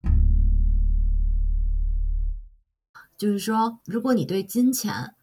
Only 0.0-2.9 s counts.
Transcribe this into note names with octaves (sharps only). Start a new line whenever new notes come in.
D1 G#1